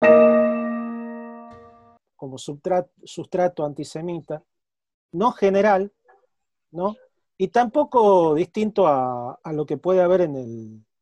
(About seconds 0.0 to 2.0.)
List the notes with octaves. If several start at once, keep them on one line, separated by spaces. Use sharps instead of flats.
A#3 D#5 D6 A#6 E7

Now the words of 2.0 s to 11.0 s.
como sustrato antisemita, no general, ¿no? Y tampoco distinto a, a lo que puede haber en el,